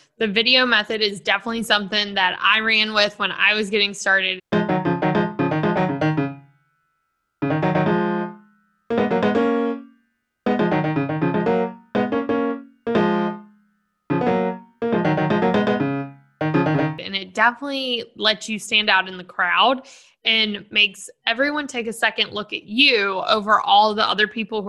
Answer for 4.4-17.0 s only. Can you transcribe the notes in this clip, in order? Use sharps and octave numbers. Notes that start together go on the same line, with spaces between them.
F3 G#3
D#3 F#3
C#3 F3
D#3 F#3
F3 G#3
C#3 F3
D#3
F3 G#3
D#3 F#3
C#3
D#3
C#3
C#3
D#3
D#3 F#3
D#3 F#3
F3 G#3
A#3
G#3 B3
F#3 A#3
G#3 B3
A#3 C#4
G#3 B3
F3 G#3
D#3 F#3
D#3
C#3
D#3
C#3 F3
F3 G#3
F#3 A#3
G#3 B3
A#3 C#4
A#3 C#4
A#3
F3 G#3
C#3 F3
B3
F#3 A#3
A#3
F3 G#3
D#3 F#3
D#3 F#3
F3 G#3
F#3 A#3
G#3 B3
G#3 B3
C#3
D#3
C#3 F3
D#3
C#3
D#3